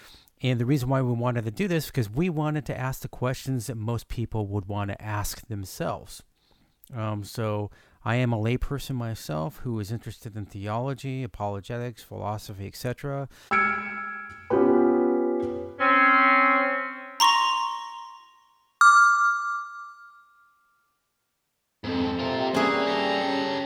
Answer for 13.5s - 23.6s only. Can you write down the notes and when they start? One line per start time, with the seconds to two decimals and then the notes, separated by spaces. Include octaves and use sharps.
13.51 E6 F6 G#6 C#7 D7
14.50 B3 C#4 F4 G4 B4
15.80 C4 C#4
17.20 A#5 C6 C#6 A#6 F7
18.81 D6 F6
21.84 F2 G#2 C4 A4
22.19 C3 F4 A#4
22.54 G3 A#3 C#4 G#4 B4 E5
22.86 G4 A4 A#5
23.24 C#4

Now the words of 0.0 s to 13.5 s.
And the reason why we wanted to do this because we wanted to ask the questions that most people would want to ask themselves. Um, so I am a layperson myself who is interested in theology, apologetics, philosophy, etc.